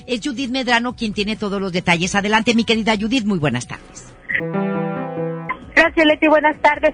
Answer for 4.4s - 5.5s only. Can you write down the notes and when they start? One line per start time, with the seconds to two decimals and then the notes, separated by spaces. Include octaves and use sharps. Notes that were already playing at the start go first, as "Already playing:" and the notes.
Already playing: E3
4.54 G3
4.75 E3
4.96 C4
5.17 E3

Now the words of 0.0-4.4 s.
Es Judith Medrano quien tiene todos los detalles. Adelante, mi querida Judith, muy buenas tardes.